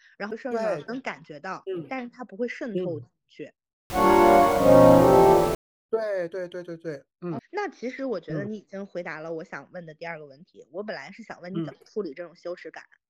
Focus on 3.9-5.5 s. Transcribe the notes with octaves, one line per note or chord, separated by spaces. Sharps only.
G3 A#3 D4 F4 C#5 F#5
B2 F3 C#4 D#4
A#2 E3 G4 A4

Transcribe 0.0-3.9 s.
然后事儿呢能感觉到，但是它不会渗透进去。